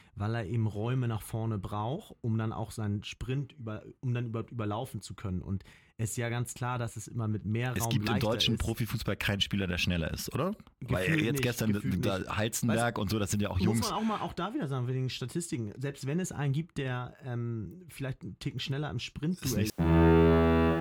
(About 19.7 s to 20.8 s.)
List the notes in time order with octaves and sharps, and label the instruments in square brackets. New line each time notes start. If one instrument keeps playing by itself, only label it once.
[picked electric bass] E2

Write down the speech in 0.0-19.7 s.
weil er eben Räume nach vorne braucht, um dann auch seinen Sprint über, um dann überhaupt überlaufen zu können. Und ist ja ganz klar, dass es immer mit mehr Raum Es gibt im deutschen ist. Profifußball keinen Spieler, der schneller ist, oder? Gefühl Weil jetzt nicht, gestern der Heizenberg und so, das sind ja auch Jungs. Muss man auch mal auch da wieder sagen, wegen den Statistiken. Selbst wenn es einen gibt, der ähm, vielleicht einen Ticken schneller im Sprint ist, nicht